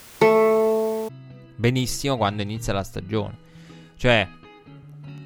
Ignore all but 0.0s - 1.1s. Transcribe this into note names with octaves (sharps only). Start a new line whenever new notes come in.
A3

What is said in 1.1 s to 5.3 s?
benissimo quando inizia la stagione. Cioè,